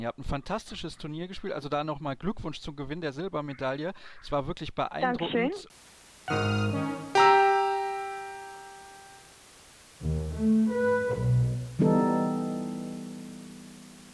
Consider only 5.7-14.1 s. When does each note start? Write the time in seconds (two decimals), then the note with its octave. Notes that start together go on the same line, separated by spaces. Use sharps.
6.28 G#1 D#3 F#5 D#6 F6
6.72 D#3 C#4
7.15 G4 A#5 E6
10.04 D#2
10.34 A3
10.74 B4
11.19 B1
11.79 E3 G3 B3 D#4 A4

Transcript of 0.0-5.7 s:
Ihr habt ein fantastisches Turnier gespielt, also da nochmal Glückwunsch zum Gewinn der Silbermedaille. Es war wirklich beeindruckend Dankeschön.